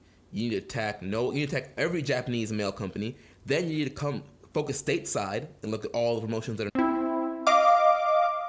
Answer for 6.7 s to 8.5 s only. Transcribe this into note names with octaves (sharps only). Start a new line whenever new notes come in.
C4 E4
D#5 F5 D6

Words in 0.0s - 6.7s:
you need to attack no you need to attack every Japanese male company. Then you need to come focus stateside and look at all the promotions that are